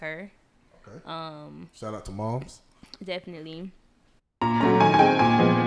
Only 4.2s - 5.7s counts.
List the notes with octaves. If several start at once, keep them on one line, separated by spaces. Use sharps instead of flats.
A#2 A#5
F#3 A3 C#4 A#5
D#3 G#5
G#5
G#3 C4 G5
A#2 G#5
F3 G#3 B3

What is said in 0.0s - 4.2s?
her. Okay. Um, Shout out to moms. definitely.